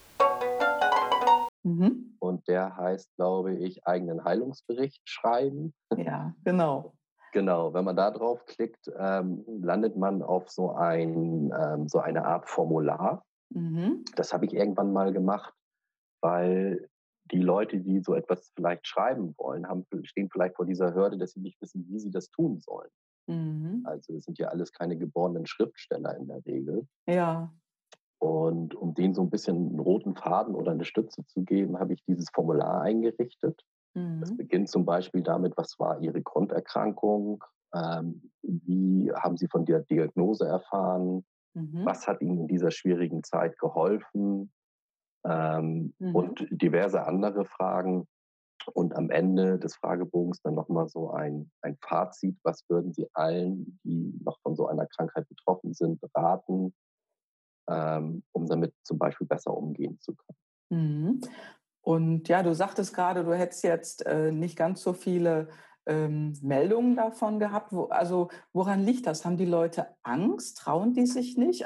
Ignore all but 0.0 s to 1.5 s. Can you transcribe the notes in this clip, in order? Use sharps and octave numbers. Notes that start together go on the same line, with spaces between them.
B2 C#5
B3
D4 F5
G#3 F#5
B5
C6
B2
B5
B3
A#5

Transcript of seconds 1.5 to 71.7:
Mhm. Und der heißt, glaube ich, eigenen Heilungsbericht schreiben. Ja, genau. Genau, wenn man da drauf klickt, ähm, landet man auf so, ein, ähm, so eine Art Formular. Mhm. Das habe ich irgendwann mal gemacht, weil die Leute, die so etwas vielleicht schreiben wollen, haben, stehen vielleicht vor dieser Hürde, dass sie nicht wissen, wie sie das tun sollen. Mhm. Also es sind ja alles keine geborenen Schriftsteller in der Regel. Ja. Und um denen so ein bisschen einen roten Faden oder eine Stütze zu geben, habe ich dieses Formular eingerichtet. Mhm. Das beginnt zum Beispiel damit, was war Ihre Grunderkrankung, ähm, wie haben Sie von der Diagnose erfahren, mhm. was hat Ihnen in dieser schwierigen Zeit geholfen ähm, mhm. und diverse andere Fragen. Und am Ende des Fragebogens dann nochmal so ein, ein Fazit, was würden Sie allen, die noch von so einer Krankheit betroffen sind, raten, ähm, um damit zum Beispiel besser umgehen zu können. Und ja, du sagtest gerade, du hättest jetzt äh, nicht ganz so viele ähm, Meldungen davon gehabt. Wo, also woran liegt das? Haben die Leute Angst? Trauen die sich nicht?